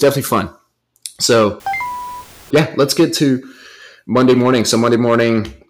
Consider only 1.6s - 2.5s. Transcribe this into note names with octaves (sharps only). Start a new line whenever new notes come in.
G5
C7
B5